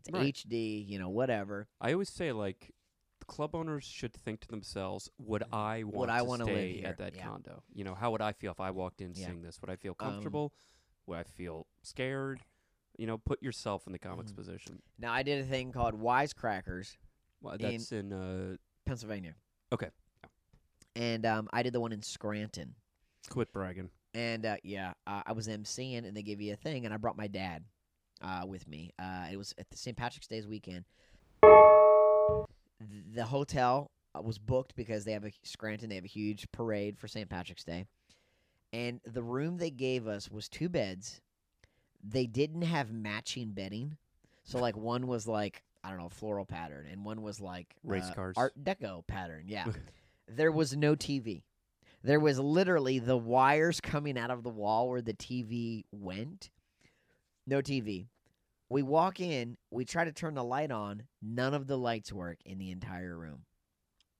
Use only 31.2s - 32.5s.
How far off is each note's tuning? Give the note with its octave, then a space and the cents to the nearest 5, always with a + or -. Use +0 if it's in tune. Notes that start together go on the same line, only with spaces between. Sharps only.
A4 -40 D#5 +0 C#6 +0